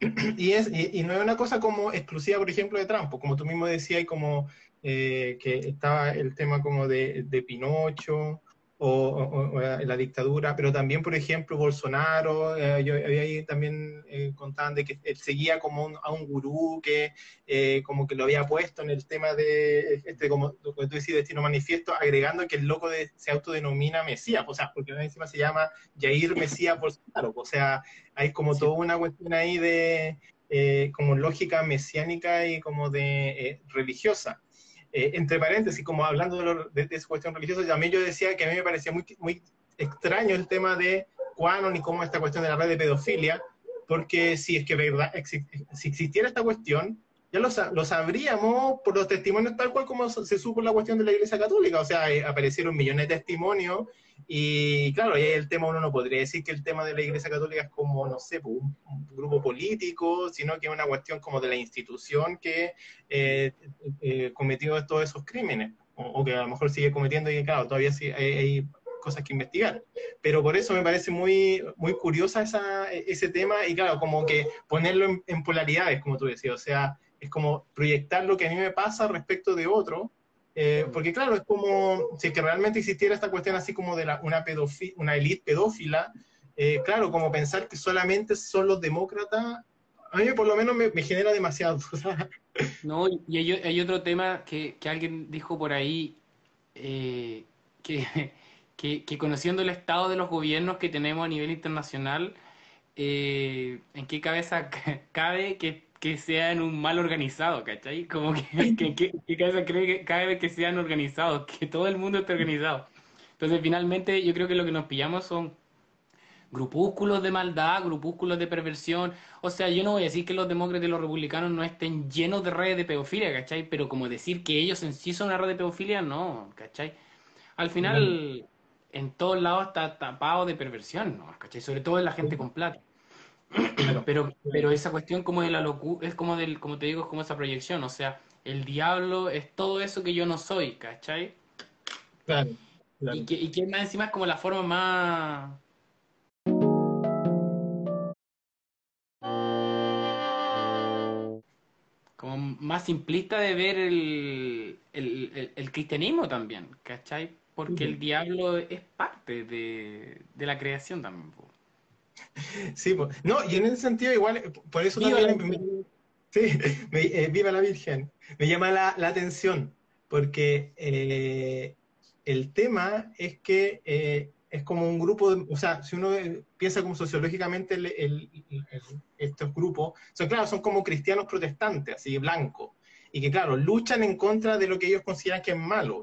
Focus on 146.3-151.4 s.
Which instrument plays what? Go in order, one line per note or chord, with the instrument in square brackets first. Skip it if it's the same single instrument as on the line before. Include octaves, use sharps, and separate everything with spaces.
[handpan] F#3 A#3 D#4
D#3 A#3 G#4
E5
F3
D5
[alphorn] A#2 [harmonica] C4 D4 G5
[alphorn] A2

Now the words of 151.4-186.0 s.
como más simplista de ver el, el, cristianismo también, ¿cachai? Porque el diablo es parte de, la creación también. Sí, no, y en ese sentido igual, por eso también... Sí, eh, viva la Virgen. Me llama la, atención porque eh, el tema es que eh, es como un grupo, de, o sea, si uno piensa como sociológicamente estos grupos, son claro, son como cristianos protestantes, así blancos, y que claro, luchan en contra de lo que ellos consideran que es malo.